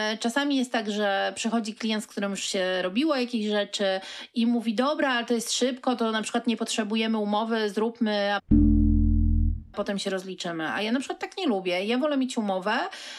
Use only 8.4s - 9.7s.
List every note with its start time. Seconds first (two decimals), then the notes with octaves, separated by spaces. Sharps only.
8.51 E1 A3 D4